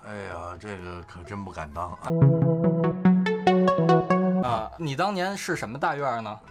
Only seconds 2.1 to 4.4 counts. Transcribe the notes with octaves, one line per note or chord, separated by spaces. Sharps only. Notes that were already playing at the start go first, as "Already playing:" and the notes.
Already playing: E3
C#3
C#3
F#3
F#3
F#3
A4
F#3 F#4
C#5
E3
F#4
F#3 C#5